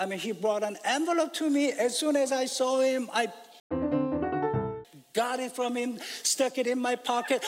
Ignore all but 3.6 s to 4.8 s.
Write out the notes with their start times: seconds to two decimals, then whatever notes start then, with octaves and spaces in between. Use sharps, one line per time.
3.71 E2 C4
3.82 D4
3.91 D3 C4
4.12 E2 D4
4.22 F#4
4.32 D3 F#4
4.42 A4
4.53 C2 A4